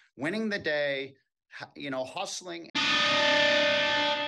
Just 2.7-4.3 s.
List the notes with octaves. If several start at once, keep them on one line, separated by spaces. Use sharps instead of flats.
D4 D#5